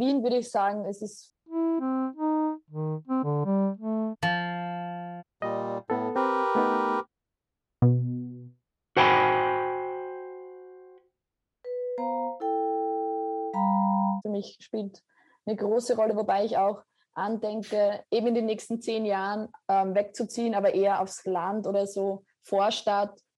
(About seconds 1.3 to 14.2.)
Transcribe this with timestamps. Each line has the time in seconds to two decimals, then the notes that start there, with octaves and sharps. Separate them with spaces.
1.49 E4
1.80 C4
2.16 D#4
2.71 D#3
3.08 C4
3.24 D3
3.45 G3
3.77 A3
4.23 F3
5.42 A#2 G3 D#5
5.90 A2 B3 A4
6.16 C4 G4 A#4 B4
6.55 A3 B3 D#4
7.82 B2
8.97 F#4 C5 G5 G#5 B5
11.65 B4
11.98 B3 C5 F5 A#5
12.40 E4 A4 G5
13.53 G3 F5 G5 A#5 B5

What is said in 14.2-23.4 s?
für mich, spielt eine große Rolle, wobei ich auch andenke, eben in den nächsten zehn Jahren ähm, wegzuziehen, aber eher aufs Land oder so Vorstadt,